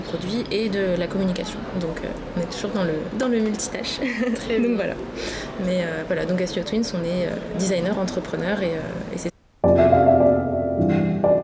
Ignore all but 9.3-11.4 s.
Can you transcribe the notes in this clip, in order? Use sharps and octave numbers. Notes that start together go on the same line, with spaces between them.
F2 C3 F3 D5
E5
F5
E5
D5
G2 E3 G3
D5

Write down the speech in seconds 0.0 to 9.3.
produits et de la communication. Donc on est toujours dans le, dans le multitâche. Très donc voilà. Mais voilà, donc à Studio Twins on est designer, entrepreneur et, et c'est